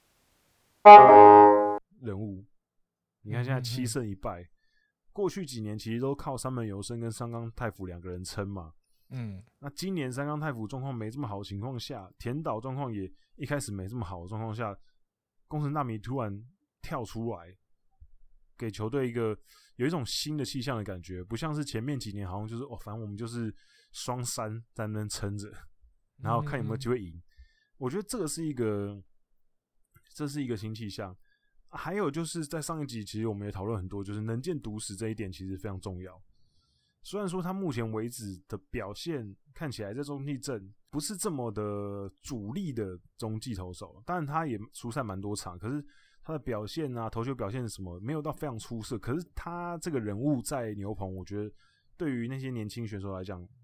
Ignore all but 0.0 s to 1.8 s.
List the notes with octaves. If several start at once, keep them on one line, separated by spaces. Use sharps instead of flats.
G#3
C3
G#2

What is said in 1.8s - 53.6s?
人物。你看现在七胜一败。过去几年其实都靠三门游生跟三冈太辅两个人撑嘛，嗯，那今年三冈太辅状况没这么好的情况下，田岛状况也一开始没这么好的状况下，工程大米突然跳出来，给球队一个有一种新的气象的感觉，不像是前面几年好像就是哦，反正我们就是双三在那边撑着，然后看有没有机会赢。我觉得这个是一个，这是一个新气象。还有就是在上一集，其实我们也讨论很多，就是能见笃史这一点其实非常重要。虽然说他目前为止的表现看起来在中继阵不是这么的主力的中继投手，但他也出赛蛮多场，可是他的表现啊，投球表现什么没有到非常出色。可是他这个人物在牛棚，我觉得对于那些年轻选手来讲，